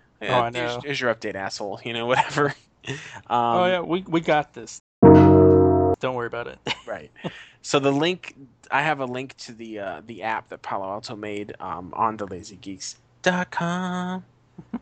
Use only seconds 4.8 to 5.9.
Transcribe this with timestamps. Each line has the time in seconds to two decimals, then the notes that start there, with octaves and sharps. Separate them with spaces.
5.03 F#2 C#3 F#3 D#4